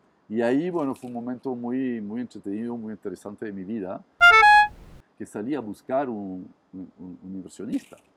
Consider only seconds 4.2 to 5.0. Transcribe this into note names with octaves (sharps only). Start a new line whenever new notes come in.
F5
A4
G#5